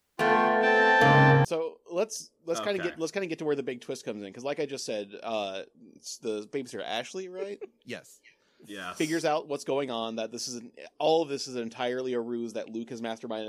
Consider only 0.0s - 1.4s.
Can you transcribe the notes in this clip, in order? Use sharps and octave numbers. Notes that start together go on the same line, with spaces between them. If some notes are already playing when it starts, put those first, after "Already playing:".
A3 B3 F4 G5
C4 G5 A5
G#2 C#3 A#3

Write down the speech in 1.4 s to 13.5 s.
So let's let's kind of get let's kind of get to where the big twist comes in because, like I just said, uh, it's the babysitter Ashley, right? Yes. Yes. figures out what's going on. That this is an, all of this is entirely a ruse that Luke has masterminded